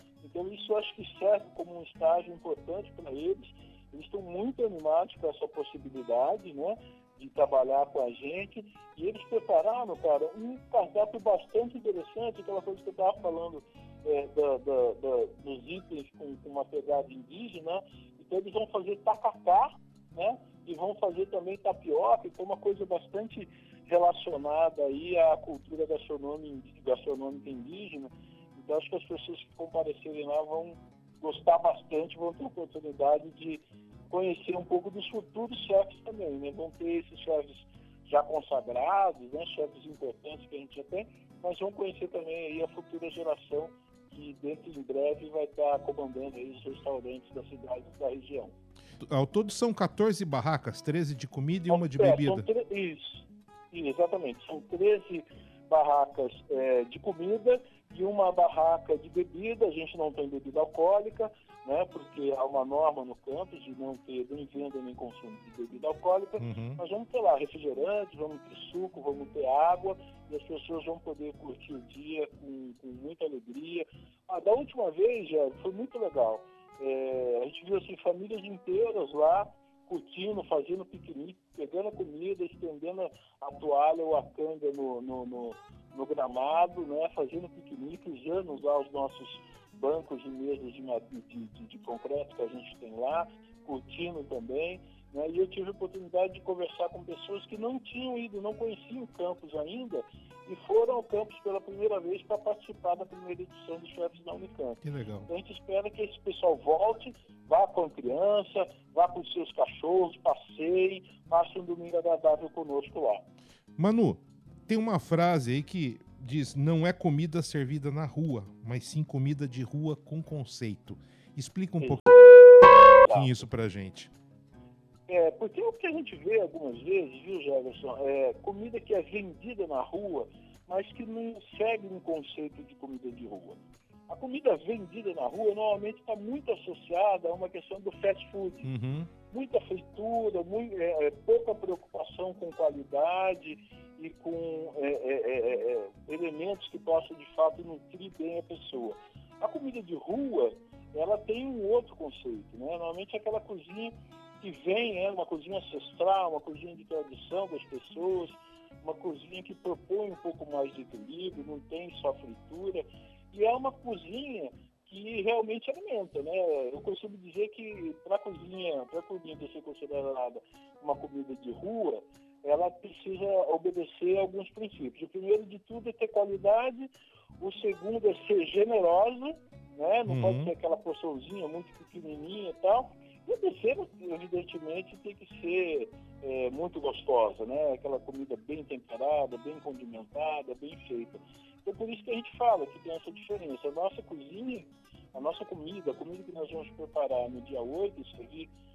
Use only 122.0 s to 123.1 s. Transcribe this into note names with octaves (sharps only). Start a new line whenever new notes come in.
B4
C5 C#5 B5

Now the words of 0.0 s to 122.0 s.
Então isso acho que serve como um estágio importante para eles. Eles estão muito animados com essa possibilidade, né? De trabalhar com a gente. E eles prepararam, cara, um cardápio bastante interessante, aquela coisa que eu estava falando é, da, da, da, dos itens com, com, uma pegada indígena. Então eles vão fazer tacacá, né? E vão fazer também tapioca, é uma coisa bastante relacionada aí à cultura gastronômica indígena. Então acho que as pessoas que comparecerem lá vão gostar bastante, vão ter oportunidade de conhecer um pouco dos futuros chefes também, né? Vão ter esses chefes já consagrados, né? Chefes importantes que a gente já tem, mas vão conhecer também aí a futura geração que dentro em breve vai estar comandando aí os restaurantes da cidade e da região. Ao todo são 14 barracas, 13 de comida e uma de é, bebida. Isso, exatamente. São 13 barracas é, de comida e uma barraca de bebida. A gente não tem bebida alcoólica, né, porque há uma norma no campus de não ter nem venda nem consumo de bebida alcoólica. Uhum. Nós vamos ter lá refrigerante, vamos ter suco, vamos ter água e as pessoas vão poder curtir o dia com, com muita alegria. Ah, da última vez, já foi muito legal. É, a gente viu assim, famílias inteiras lá curtindo, fazendo piquenique, pegando a comida, estendendo a toalha ou a canga no, no, no, no gramado, né, fazendo piquenique, usando lá os nossos bancos e mesas de, de, de, de concreto que a gente tem lá, curtindo também. Né? E eu tive a oportunidade de conversar com pessoas que não tinham ido, não conheciam o campus ainda e foram ao campus pela primeira vez para participar da primeira edição dos chefes da Unicamp. Que legal. Então a gente espera que esse pessoal volte, vá com a criança, vá com os seus cachorros, passeiem, passe um domingo agradável conosco lá. Manu, tem uma frase aí que diz: não é comida servida na rua, mas sim comida de rua com conceito. Explica um Exato.